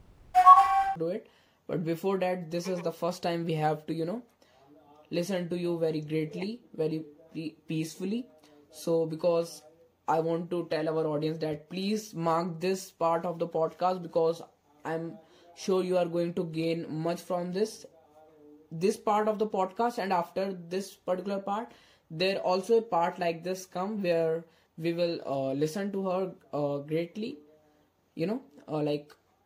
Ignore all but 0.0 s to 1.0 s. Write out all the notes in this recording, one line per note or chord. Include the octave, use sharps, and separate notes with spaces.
F#5
C#6
G5